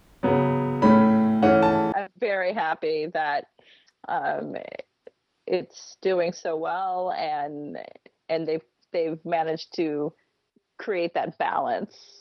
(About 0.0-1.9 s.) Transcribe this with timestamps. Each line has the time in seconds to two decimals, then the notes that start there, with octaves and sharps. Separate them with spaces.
0.23 C#3 F#3 B3
0.82 A2 A3 C#4 B5
1.43 E3 A3 C#4 F#5
1.62 A5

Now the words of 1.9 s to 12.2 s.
I'm I'm very happy that um it's doing so well and and they've they've managed to create that balance.